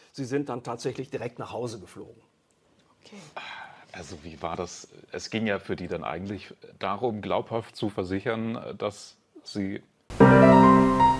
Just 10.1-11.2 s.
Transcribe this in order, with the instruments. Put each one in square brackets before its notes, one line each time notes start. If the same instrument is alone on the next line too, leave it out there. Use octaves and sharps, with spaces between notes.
[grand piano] C3 G3 C4 A#4
D5
E5
A#5
C6
A#5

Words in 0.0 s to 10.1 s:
Sie sind dann tatsächlich direkt nach Hause geflogen. Okay. Also wie war das? Es ging ja für die dann eigentlich darum, glaubhaft zu versichern, dass sie